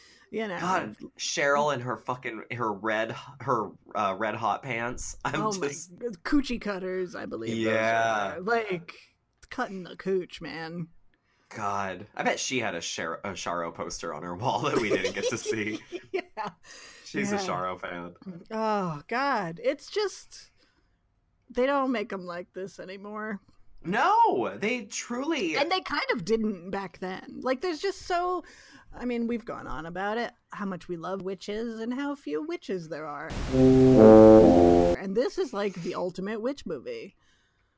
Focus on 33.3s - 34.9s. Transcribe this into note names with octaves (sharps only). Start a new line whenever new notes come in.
C3
A2
F2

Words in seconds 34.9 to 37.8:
And this is like the ultimate witch movie.